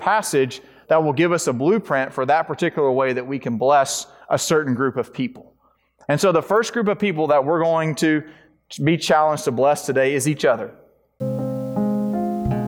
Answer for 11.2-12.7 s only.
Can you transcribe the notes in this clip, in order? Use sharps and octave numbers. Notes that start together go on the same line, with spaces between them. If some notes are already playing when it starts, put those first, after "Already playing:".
Already playing: C3 G#3 C4
C4
G#3
F4
C3
B2 G#3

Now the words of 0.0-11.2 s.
passage that will give us a blueprint for that particular way that we can bless a certain group of people. And so the first group of people that we're going to be challenged to bless today is each other.